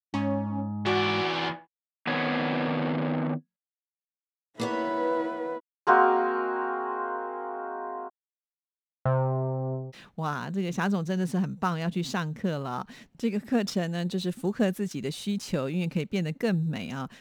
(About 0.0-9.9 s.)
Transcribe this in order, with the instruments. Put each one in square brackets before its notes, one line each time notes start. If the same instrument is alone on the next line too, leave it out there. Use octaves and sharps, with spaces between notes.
[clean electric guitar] G#2 [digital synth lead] C#4
[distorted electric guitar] E3 D5 [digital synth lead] F#4
[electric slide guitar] D#3 B3 C4 B4 C#5
[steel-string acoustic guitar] A#3 B3 C#5 [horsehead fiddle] E4 B4
[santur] G#3 A#3 C4 F#4
[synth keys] C3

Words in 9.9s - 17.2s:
哇，这个霞总真的是很棒，要去上课了。这个课程呢，就是符合自己的需求，因为可以变得更美啊。